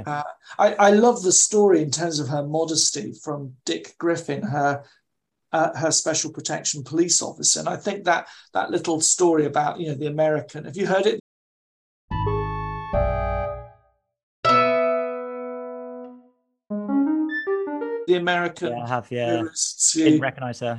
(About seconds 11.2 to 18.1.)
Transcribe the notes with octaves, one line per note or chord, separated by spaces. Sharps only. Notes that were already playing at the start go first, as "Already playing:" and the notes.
G#1 A5 B5
G#4 A5 C#6
A#1 F#2 G#4 D5 E5 G5
B3 E5
G#3
C#4
D#4
A6
G4
D4
A#4